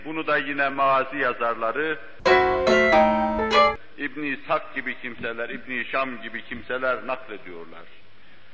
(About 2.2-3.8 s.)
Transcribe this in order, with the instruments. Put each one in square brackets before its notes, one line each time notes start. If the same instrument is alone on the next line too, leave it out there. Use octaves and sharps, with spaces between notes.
[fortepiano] F#2 F#3 [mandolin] E4 F#4 [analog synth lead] C5
[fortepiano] F#3 A3 [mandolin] E5 F5
[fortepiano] A2 [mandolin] D#4 [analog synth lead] G5
[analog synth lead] A4
[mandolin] G#4 B4 D5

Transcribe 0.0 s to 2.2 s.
Bunu da yine mazi yazarları